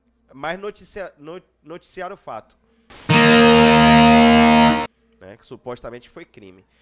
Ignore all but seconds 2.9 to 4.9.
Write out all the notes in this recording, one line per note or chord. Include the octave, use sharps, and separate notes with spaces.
D#3 A#3